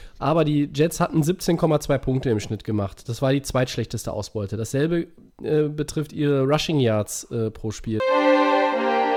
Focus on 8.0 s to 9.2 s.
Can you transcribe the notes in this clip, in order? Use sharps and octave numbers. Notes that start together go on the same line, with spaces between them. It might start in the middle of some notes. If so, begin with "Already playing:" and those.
Already playing: C5
D4 G4
A#3 D4 G4